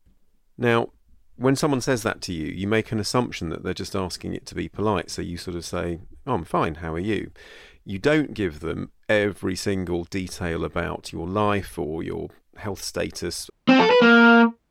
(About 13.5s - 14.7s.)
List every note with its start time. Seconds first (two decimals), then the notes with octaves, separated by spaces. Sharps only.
13.69 C4
13.80 A4
13.91 B4
14.02 A#3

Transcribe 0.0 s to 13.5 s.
Now, when someone says that to you, you make an assumption that they're just asking it to be polite. So you sort of say, oh, I'm fine, how are you? You don't give them every single detail about your life or your health status.